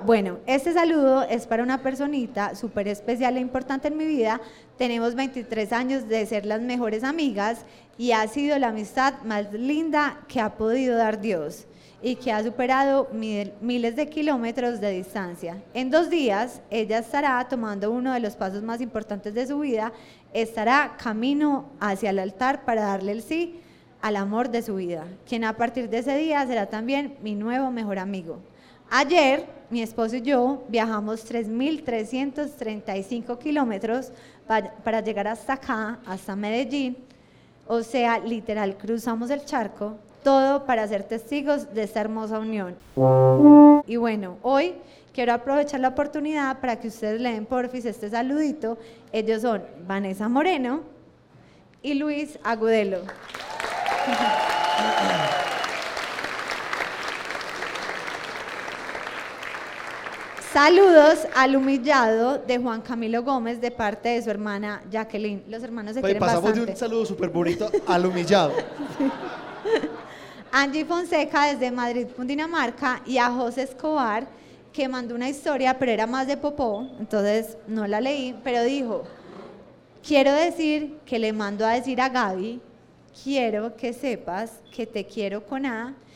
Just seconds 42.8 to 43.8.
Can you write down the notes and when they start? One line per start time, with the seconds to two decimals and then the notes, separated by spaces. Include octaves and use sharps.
42.97 C3
43.39 D4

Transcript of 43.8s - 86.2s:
Y bueno, hoy quiero aprovechar la oportunidad para que ustedes le den porfis este saludito. Ellos son Vanessa Moreno y Luis Agudelo. Saludos al humillado de Juan Camilo Gómez de parte de su hermana Jacqueline. Los hermanos se Pues quieren pasamos de un saludo súper bonito al humillado. Angie Fonseca desde Madrid, Cundinamarca, y a José Escobar, que mandó una historia, pero era más de popó, entonces no la leí, pero dijo, quiero decir que le mando a decir a Gaby, quiero que sepas que te quiero con A